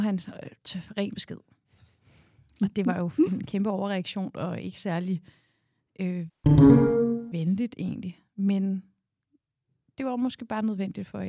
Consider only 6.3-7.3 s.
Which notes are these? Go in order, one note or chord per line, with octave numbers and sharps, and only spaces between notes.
D3
C#3
A#3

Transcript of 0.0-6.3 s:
han øh, ren besked. Og det var jo en kæmpe overreaktion, og ikke særlig øh,